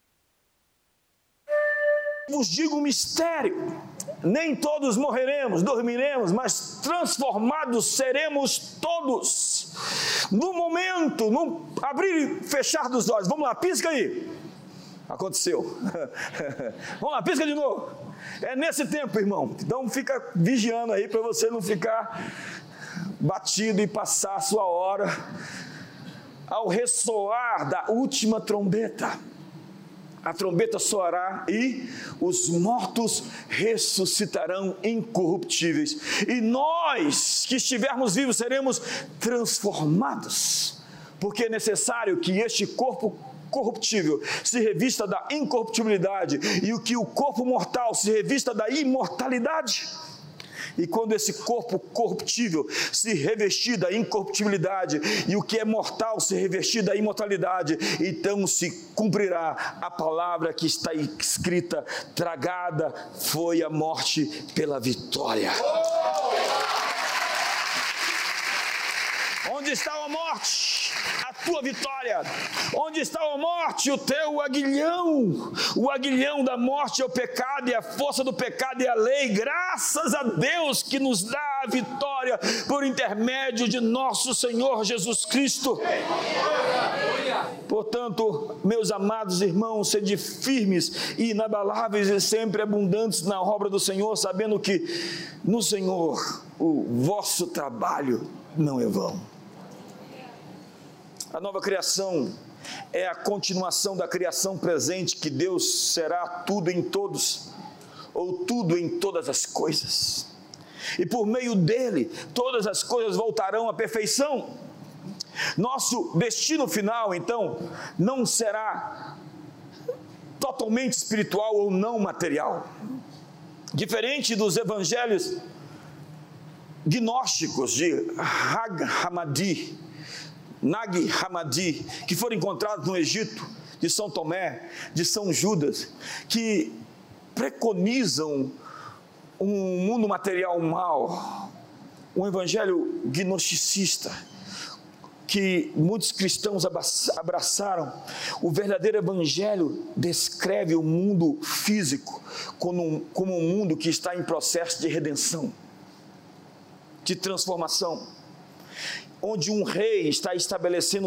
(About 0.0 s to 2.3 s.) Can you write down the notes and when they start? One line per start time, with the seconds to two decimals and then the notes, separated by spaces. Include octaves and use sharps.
1.49 D5